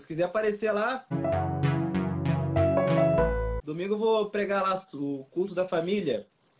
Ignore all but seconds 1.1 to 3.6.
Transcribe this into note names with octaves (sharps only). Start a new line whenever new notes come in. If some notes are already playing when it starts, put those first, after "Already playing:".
Already playing: F#2 C#3 E3
E5
F#2 F#5
C#3 E3
F#2
C#3 E3
F#2 E5
C#5
C#3 E3
E5
A1 B4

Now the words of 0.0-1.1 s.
Se quiser aparecer lá,